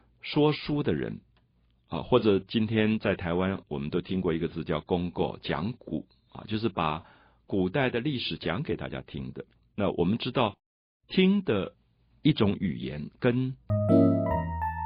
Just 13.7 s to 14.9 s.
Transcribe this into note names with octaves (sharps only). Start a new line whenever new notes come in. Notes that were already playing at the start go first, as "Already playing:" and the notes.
Already playing: G#2 D#5
F3 A#3 C#4 E4 E5
B5
E2 A#5
A5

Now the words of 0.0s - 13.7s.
说书的人，啊，或者今天在台湾，我们都听过一个字叫“公过”，讲古啊，就是把古代的历史讲给大家听的。那我们知道，听的一种语言跟。